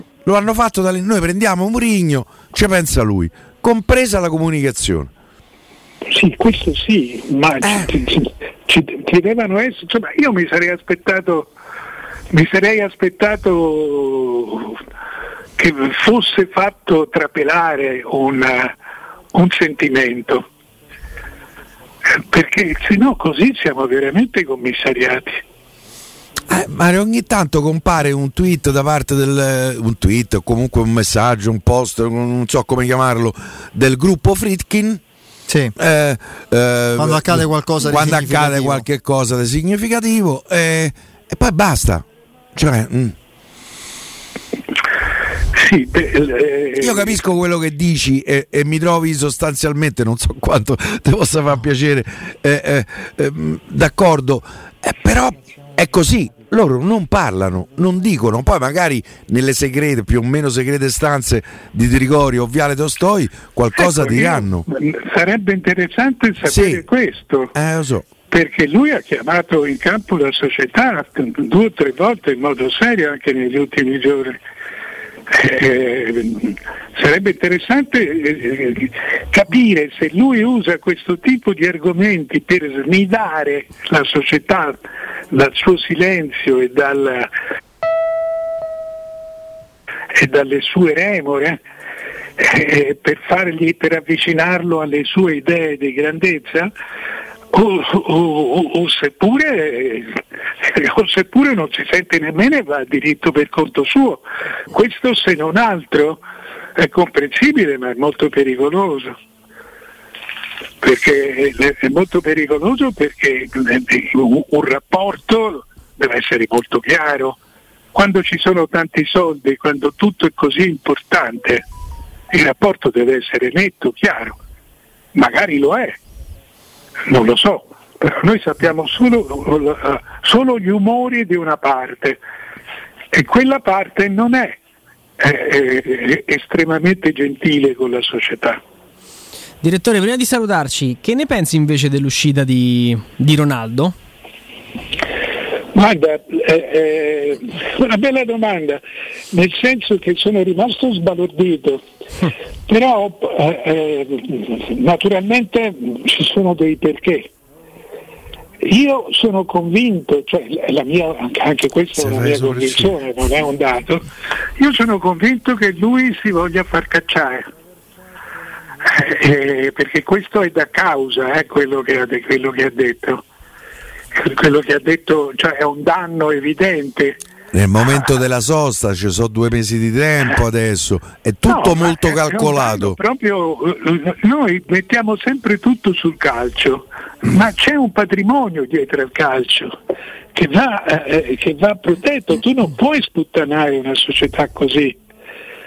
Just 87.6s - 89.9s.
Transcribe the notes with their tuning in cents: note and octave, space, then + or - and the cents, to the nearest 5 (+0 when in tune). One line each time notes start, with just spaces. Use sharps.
E5 -10
E5 -40